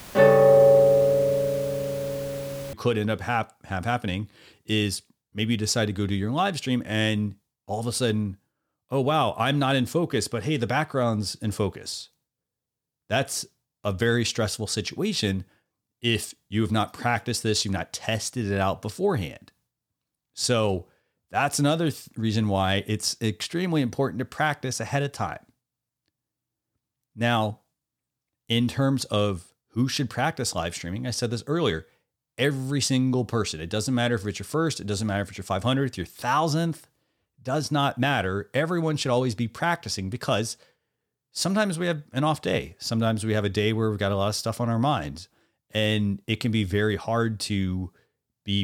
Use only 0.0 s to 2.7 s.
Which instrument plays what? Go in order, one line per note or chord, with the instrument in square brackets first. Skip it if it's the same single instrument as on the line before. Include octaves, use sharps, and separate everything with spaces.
[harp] G2 C#3 A4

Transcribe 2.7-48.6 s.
could end up have happening is maybe you decide to go do your live stream and all of a sudden, oh wow, I'm not in focus, but hey, the background's in focus. That's a very stressful situation if you have not practiced this, you've not tested it out beforehand. So that's another th- reason why it's extremely important to practice ahead of time. Now, in terms of who should practice live streaming, I said this earlier. Every single person, it doesn't matter if it's your first, it doesn't matter if it's your 500th, your thousandth, does not matter. Everyone should always be practicing because sometimes we have an off day. Sometimes we have a day where we've got a lot of stuff on our minds, and it can be very hard to be